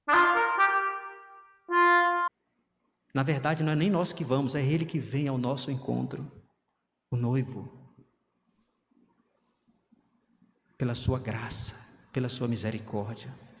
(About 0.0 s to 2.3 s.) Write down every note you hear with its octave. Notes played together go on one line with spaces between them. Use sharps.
D4
F4
A#4
G4
F4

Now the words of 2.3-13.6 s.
Na verdade, não é nem nós que vamos, é Ele que vem ao nosso encontro, o noivo. Pela Sua graça, pela Sua misericórdia